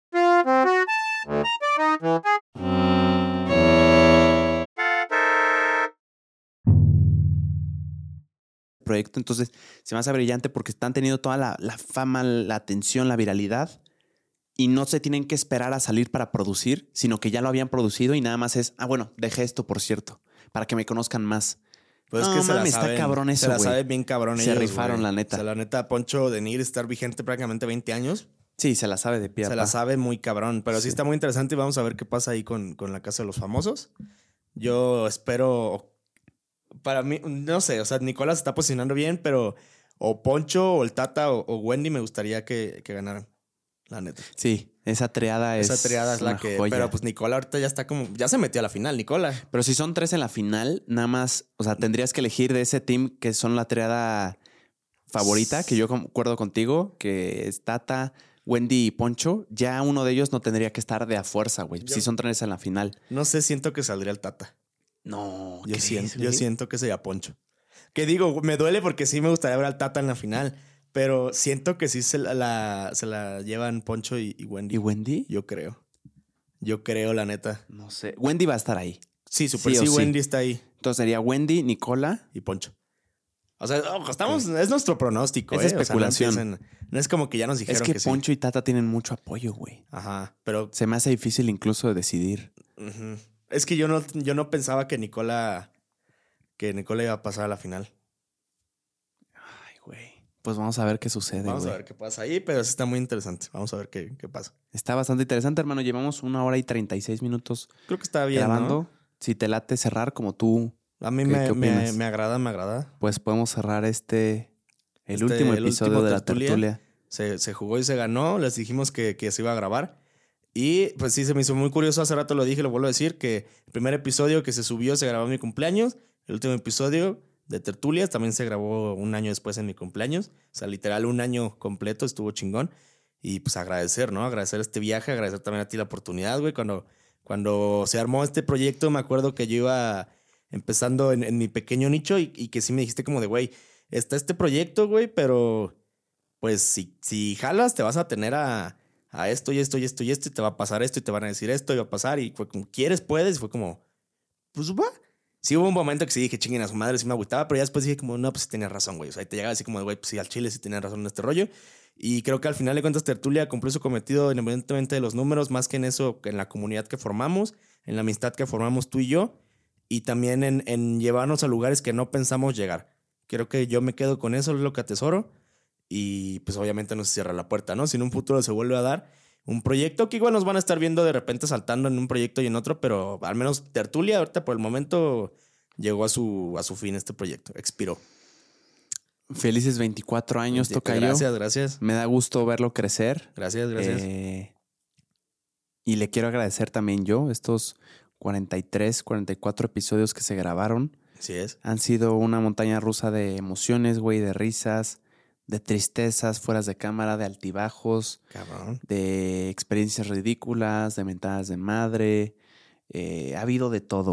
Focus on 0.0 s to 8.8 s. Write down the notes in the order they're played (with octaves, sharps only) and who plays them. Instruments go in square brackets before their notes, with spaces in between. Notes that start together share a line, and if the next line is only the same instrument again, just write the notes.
[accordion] F4
C4
F#4
A5
D2
A#5
D5
D#4
E3
G#4
[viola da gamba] F#2 C4
E2 E4 C#5
[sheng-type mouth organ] F4 A4 F5 F#5
D#4 A4 A#4 C5 E5
[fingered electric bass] F2 G#2 D3 A#3